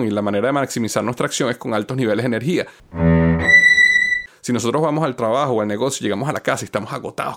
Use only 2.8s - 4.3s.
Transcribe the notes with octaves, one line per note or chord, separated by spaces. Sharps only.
E2
B6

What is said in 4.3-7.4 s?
Si nosotros vamos al trabajo o al negocio, llegamos a la casa y estamos agotados,